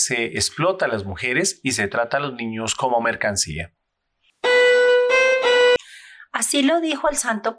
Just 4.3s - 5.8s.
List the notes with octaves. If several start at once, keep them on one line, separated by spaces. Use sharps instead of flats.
B4
C5
B4